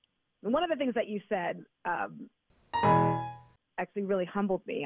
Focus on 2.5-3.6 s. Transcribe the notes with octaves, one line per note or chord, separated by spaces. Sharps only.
A#5
E2 B2 G#3 G#5 B5